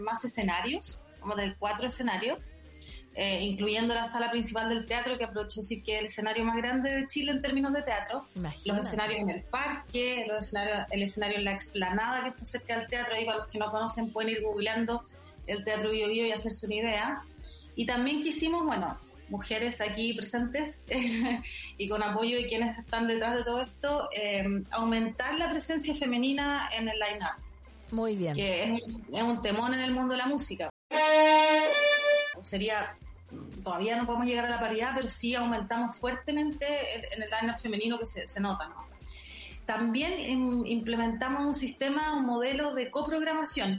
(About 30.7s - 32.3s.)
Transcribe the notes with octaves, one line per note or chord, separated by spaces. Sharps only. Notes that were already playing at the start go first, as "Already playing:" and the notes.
D#4
D5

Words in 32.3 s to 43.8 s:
Pues sería, todavía no podemos llegar a la paridad, pero sí aumentamos fuertemente en el line-up femenino que se, se nota, ¿no? También in, implementamos un sistema, un modelo de coprogramación.